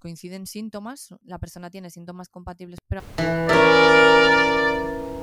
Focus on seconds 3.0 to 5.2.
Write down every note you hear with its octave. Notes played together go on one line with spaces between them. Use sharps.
E3
C#4 E4 A#4 D5